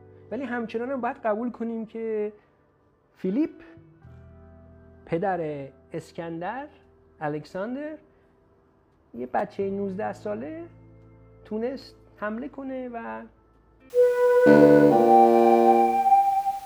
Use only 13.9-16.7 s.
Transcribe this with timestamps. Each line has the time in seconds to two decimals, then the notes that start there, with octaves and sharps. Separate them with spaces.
13.95 B4
14.45 D2
14.91 A#2 G5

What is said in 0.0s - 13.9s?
ولی همچنان هم باید قبول کنیم که فیلیپ پدر اسکندر الکساندر یه بچه 19 ساله تونست حمله کنه و